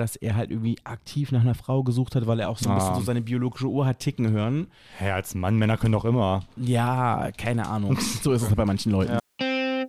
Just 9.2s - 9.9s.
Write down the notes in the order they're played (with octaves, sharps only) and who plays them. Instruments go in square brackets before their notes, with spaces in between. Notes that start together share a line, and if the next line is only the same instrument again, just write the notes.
[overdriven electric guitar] C4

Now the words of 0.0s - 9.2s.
dass er halt irgendwie aktiv nach einer Frau gesucht hat, weil er auch so ein Ah. bisschen so seine biologische Uhr hat ticken hören. Hä, als Mann, Männer können doch immer. Ja, keine Ahnung. So ist es halt bei manchen Leuten Ja.